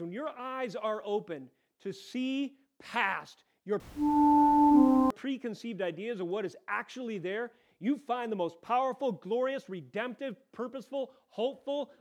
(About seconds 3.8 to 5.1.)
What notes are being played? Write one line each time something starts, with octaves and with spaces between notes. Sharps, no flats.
D4
C4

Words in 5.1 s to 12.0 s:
preconceived ideas of what is actually there, you find the most powerful, glorious, redemptive, purposeful, hopeful,